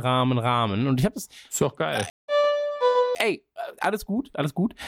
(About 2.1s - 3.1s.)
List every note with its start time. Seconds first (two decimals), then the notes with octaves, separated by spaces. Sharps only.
2.30 D5
2.82 B4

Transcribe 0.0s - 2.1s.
Rahmen, Rahmen. Und ich habe das, Ist doch geil.